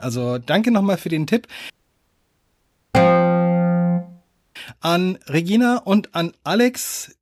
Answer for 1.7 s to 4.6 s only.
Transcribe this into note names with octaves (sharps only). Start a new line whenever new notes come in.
F3 C4